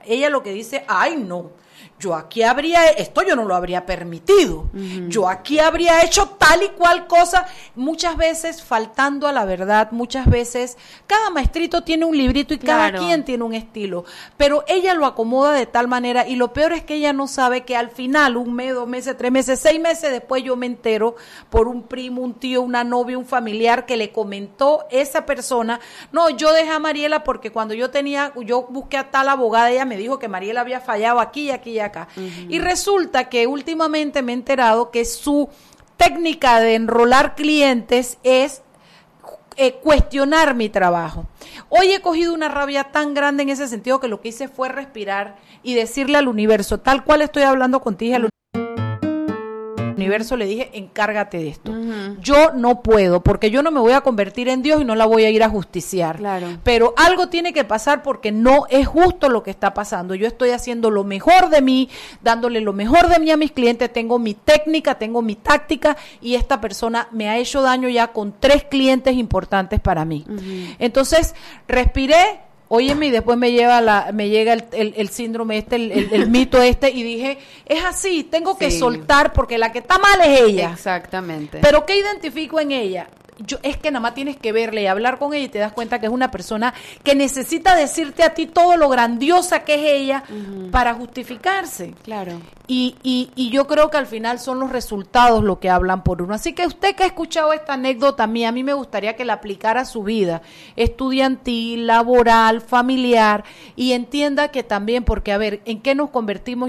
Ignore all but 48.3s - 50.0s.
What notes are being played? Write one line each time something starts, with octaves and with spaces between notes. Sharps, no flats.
A#3
A2
D#4
A3
A#2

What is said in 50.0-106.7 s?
universo le dije, encárgate de esto. Yo no puedo, porque yo no me voy a convertir en Dios y no la voy a ir a justiciar. Pero algo tiene que pasar porque no es justo lo que está pasando. Yo estoy haciendo lo mejor de mí, dándole lo mejor de mí a mis clientes, tengo mi técnica, tengo mi táctica y esta persona me ha hecho daño ya con tres clientes importantes para mí. Entonces, respiré, óyeme, y después me lleva la, me llega el, el- el síndrome este, el, el- el mito este, y dije, es así, tengo que Sí. soltar porque la que está mal es ella. Exactamente. Pero ¿qué identifico en ella? Yo, es que nada más tienes que verle y hablar con ella y te das cuenta que es una persona que necesita decirte a ti todo lo grandiosa que es ella para justificarse. Claro. Y, y, y yo creo que al final son los resultados lo que hablan por uno. Así que usted que ha escuchado esta anécdota mía, a mí me gustaría que la aplicara a su vida estudiantil, laboral, familiar y entienda que también, porque a ver, ¿en qué nos convertimos?